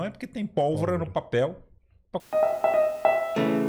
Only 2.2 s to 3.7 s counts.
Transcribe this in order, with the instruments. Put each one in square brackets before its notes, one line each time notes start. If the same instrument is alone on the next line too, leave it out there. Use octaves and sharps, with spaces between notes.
[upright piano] D#5
E5
E5
D#5
E5
[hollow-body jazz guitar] C#3 E3 A3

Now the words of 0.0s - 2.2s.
é porque tem pólvora, pólvora. no papel para